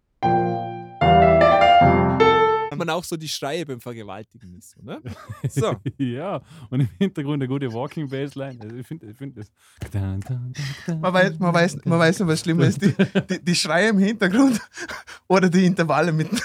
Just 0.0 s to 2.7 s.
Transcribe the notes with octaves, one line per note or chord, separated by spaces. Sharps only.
A#2 F3 G5
E2 E3 G3 F5
E5
D5
G5
F5
F2 C3 G3
A4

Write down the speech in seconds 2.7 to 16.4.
Ähm, man auch so die Schreie beim Vergewaltigen nicht so, ne? So. ja, und im Hintergrund eine gute Walking Bassline. Also ich finde ich find das. Man weiß, man, weiß, man weiß was schlimmer ist. Die, die, die Schreie im Hintergrund oder die Intervalle mit,